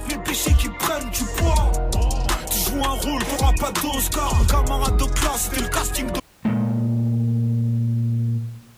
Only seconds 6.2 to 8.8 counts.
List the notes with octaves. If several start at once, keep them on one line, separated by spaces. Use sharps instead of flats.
A#2 G#3 A3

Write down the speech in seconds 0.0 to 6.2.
que mes péchés qui prennent du poids Tu joues un rôle, t'auras pas d'Oscar Mon camarade de classe, c'était le casting de